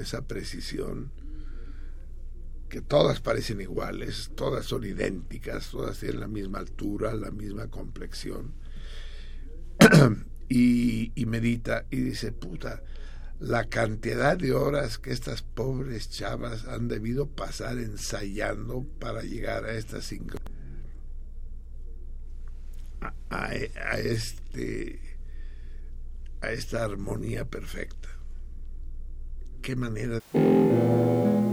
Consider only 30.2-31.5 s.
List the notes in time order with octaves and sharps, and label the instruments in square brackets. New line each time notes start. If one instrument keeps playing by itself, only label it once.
[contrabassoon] F1 [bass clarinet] D#3
[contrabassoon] E2 [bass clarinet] A#2
[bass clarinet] G#3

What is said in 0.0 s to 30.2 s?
esa precisión, que todas parecen iguales, todas son idénticas, todas tienen la misma altura, la misma complexión. y, medita y dice, puta, la cantidad de horas que estas pobres chavas han debido pasar ensayando para llegar a esta sincronización a, este a esta armonía perfecta. Qué manera